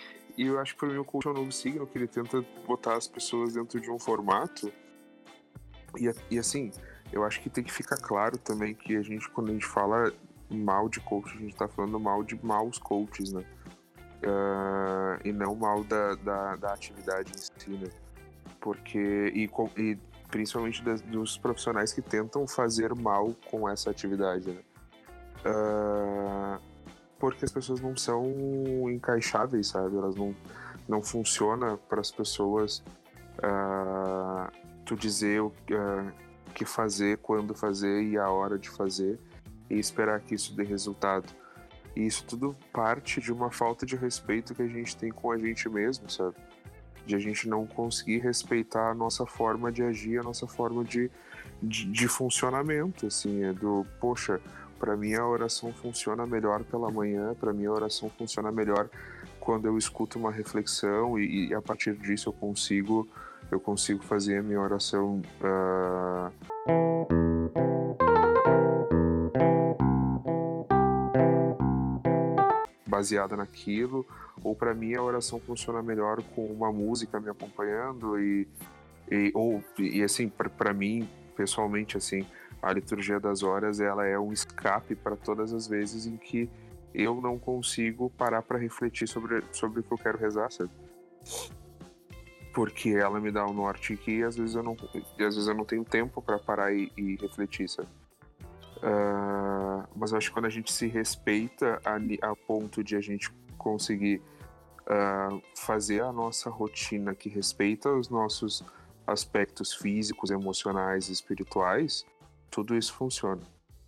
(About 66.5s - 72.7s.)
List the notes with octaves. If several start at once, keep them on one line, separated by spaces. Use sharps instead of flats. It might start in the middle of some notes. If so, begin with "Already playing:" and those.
Already playing: A4
C3 E3
E2
C3 E3
E2 C5
A#4
A4
A#4
C5
C3 E3 A#4
E2
C3
E3
C2
C3 E3
C2 G4
C3 E3
C2
C3 E3
G4
A4